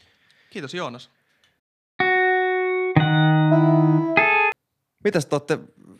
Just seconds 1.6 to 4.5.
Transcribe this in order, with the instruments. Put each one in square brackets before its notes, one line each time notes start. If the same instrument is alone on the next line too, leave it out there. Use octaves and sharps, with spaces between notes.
[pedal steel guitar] F#4
D#3 F#5
[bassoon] E4
[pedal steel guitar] G#4 A4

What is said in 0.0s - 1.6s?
Kiitos Joonas.